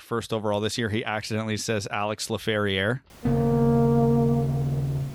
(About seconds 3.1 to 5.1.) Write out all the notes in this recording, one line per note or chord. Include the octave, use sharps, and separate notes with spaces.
D#1 C#3 A#3 B3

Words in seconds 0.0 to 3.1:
first overall this year, he accidentally says Alex Laferriere,